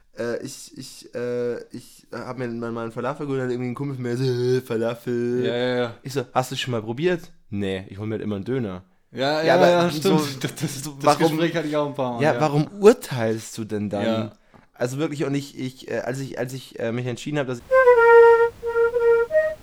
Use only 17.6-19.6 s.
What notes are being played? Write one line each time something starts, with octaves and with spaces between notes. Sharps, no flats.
C5
B4
A#4
A#4
B4
A#4
D#5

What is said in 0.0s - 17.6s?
Äh, ich ich, äh, ich habe mir mal einen Falafel geholt und dann irgendwie ein Kumpel von mir so, äh, Falafel. Ja, ja, ja. Ich so, hast du schon mal probiert? Nee, ich hole mir halt immer einen Döner. Ja, Ja, ja, aber ja, so- stimmt. das, das, das warum- Gespräch hatte ich auch ein paar Mal. Ja, warum urteilst du denn dann? Ja. Also wirklich, und ich, ich, äh, als ich, als ich äh, mich entschieden habe, dass